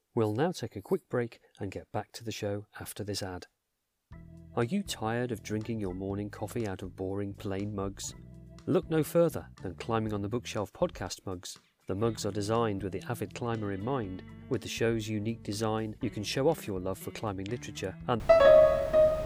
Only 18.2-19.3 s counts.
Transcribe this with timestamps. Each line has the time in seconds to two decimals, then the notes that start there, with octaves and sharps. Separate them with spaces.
18.29 E5
18.40 C#5
18.45 D#5
18.93 D#5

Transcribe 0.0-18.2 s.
We'll now take a quick break and get back to the show after this ad. Are you tired of drinking your morning coffee out of boring plain mugs? Look no further than Climbing on the Bookshelf podcast mugs. The mugs are designed with the avid climber in mind. With the show's unique design, you can show off your love for climbing literature and